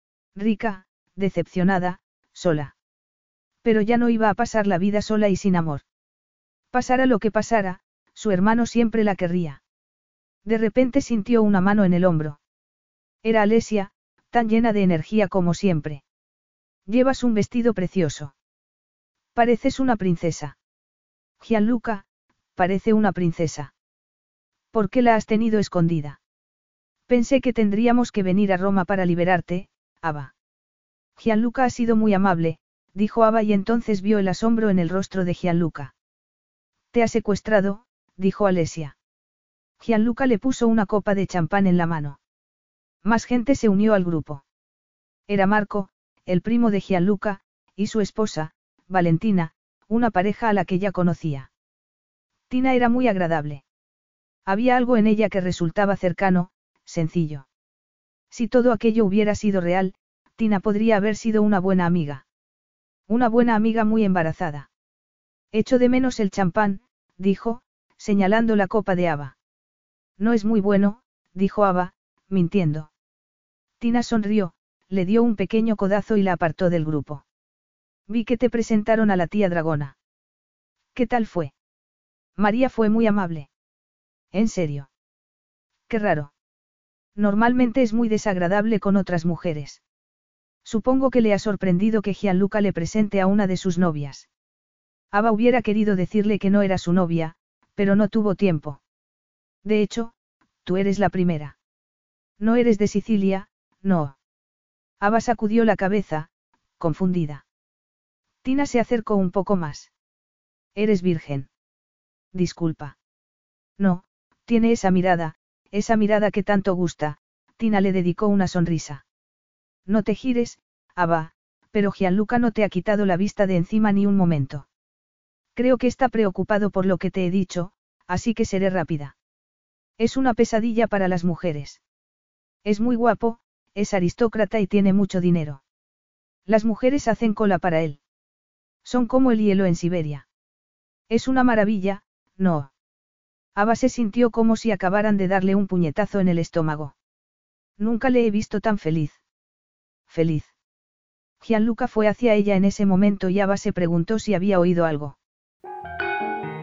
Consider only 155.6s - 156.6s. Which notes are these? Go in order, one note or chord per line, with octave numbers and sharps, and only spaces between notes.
F#4 G5 G#5
E2 F5 G6
F4 G4 F#5 G#5 F#6
A3 D#4 G4
D#3